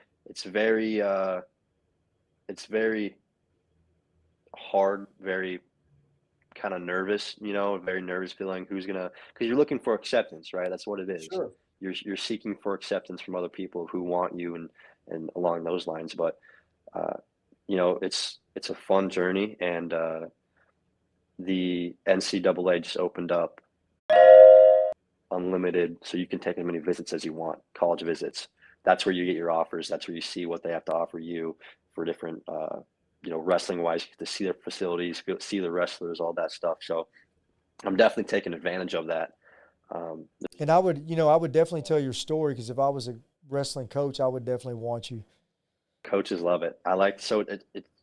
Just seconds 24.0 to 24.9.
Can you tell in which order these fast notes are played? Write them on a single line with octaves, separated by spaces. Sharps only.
D#5 F5 C5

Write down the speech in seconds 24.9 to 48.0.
unlimited, so you can take as many visits as you want, college visits. That's where you get your offers. That's where you see what they have to offer you for different, uh, you know, wrestling wise, to see their facilities, see the wrestlers, all that stuff. So I'm definitely taking advantage of that. Um, and I would, you know, I would definitely tell your story because if I was a wrestling coach, I would definitely want you. Coaches love it. I like so it, it